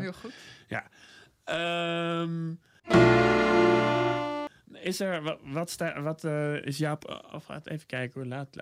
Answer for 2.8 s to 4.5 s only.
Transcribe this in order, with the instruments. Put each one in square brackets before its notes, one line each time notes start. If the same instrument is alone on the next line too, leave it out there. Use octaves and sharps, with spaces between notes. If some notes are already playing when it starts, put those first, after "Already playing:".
[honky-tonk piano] B1 E4 [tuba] A3 [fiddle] D4 [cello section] F4